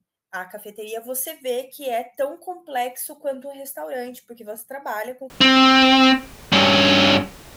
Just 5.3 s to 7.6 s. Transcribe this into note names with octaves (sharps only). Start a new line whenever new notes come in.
C4
G2 C#4